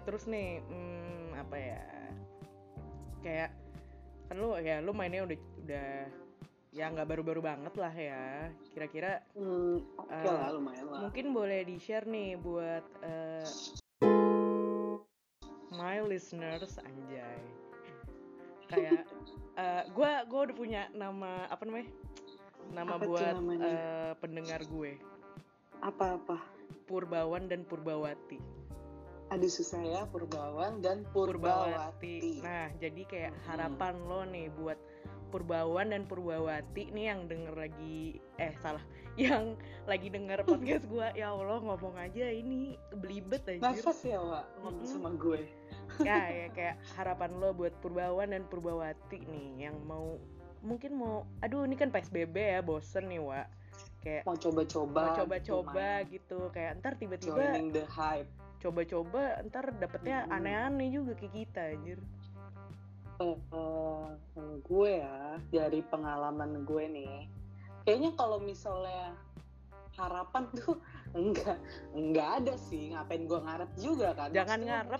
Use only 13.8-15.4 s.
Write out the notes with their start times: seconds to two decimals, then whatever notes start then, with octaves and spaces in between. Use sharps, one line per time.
14.02 G#3 F4 A4 B4